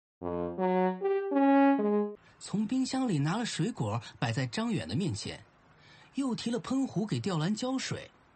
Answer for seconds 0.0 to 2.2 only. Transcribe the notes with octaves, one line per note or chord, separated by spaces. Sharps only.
F2
F#3
G4
C#4
G#3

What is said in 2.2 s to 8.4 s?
从冰箱里拿了水果摆在张远的面前，又提了喷壶给吊兰浇水。